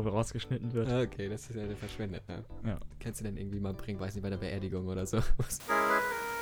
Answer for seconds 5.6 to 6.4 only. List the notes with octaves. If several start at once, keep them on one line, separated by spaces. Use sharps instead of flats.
G#3 C#4 E4 G#4 A#4
B4
A#4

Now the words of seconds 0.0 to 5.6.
rausgeschnitten wird. Okay, das ist ja verschwendet, ne? Ja. Kannst du denn irgendwie mal bringen, weiß nicht, bei der Beerdigung oder so, wo es